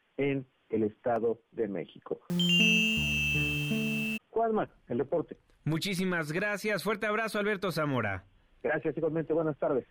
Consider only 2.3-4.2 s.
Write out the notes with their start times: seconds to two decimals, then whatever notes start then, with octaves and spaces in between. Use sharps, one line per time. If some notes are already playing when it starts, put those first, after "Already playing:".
Already playing: F3
2.39 G7
2.49 F7
2.59 A3 E7
2.97 D2
3.34 D3
3.71 A3